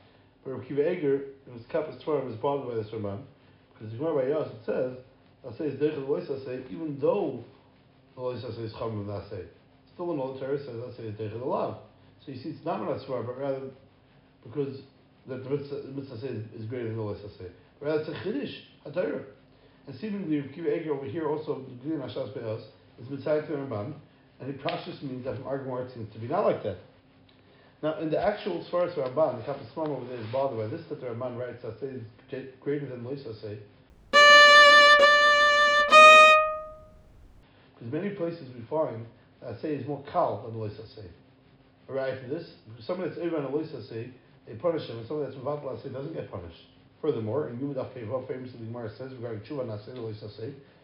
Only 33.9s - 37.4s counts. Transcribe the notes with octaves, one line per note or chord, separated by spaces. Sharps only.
D5
D5
D#5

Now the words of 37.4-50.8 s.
because many places we find that say is more kal than Lois say. Right to this, somebody that's Ivan Lois say, they punish him, and somebody that's Mavatla say doesn't get punished. Furthermore, in Yumad Afkevav, famously the Gemara says regarding Tshuva Naseh Lois say,